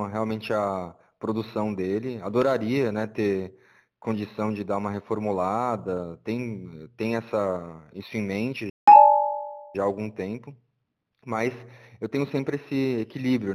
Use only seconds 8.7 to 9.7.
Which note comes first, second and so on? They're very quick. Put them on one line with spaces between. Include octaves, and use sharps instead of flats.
G#5 A5 D5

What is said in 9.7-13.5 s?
já há algum tempo, mas eu tenho sempre esse equilíbrio,